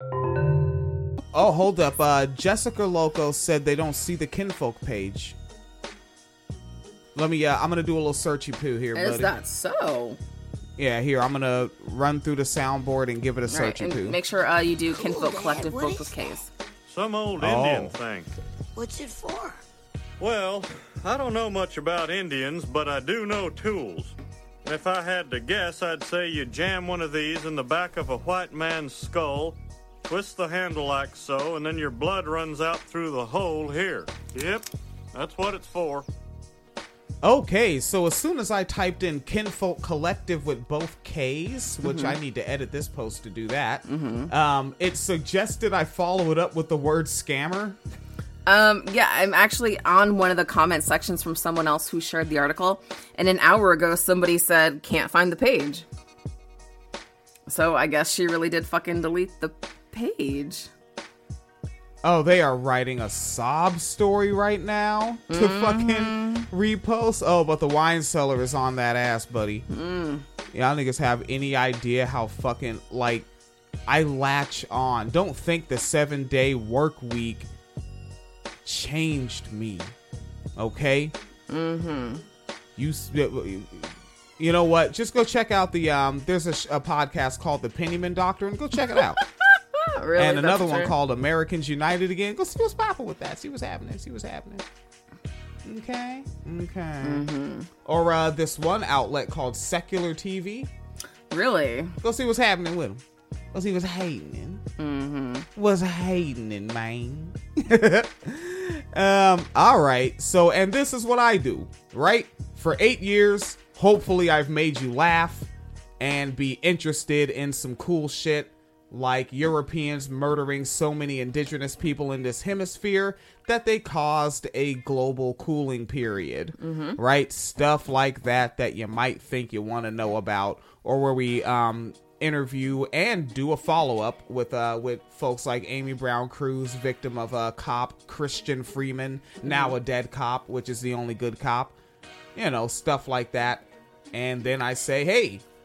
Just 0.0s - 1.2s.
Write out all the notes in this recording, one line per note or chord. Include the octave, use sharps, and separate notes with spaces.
C3
G2
F2
D3